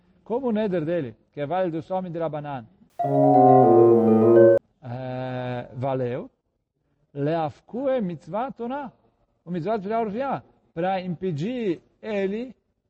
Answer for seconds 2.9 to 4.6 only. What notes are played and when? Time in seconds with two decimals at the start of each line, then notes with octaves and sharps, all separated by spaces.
2.99 F5
3.04 C#3 D#5
3.14 F5
3.23 F#5
3.33 C3 F#5
3.49 F5
3.63 A#2 A4
3.78 A#4
3.92 A2
4.07 A4
4.21 A#2 A#4
4.36 C#5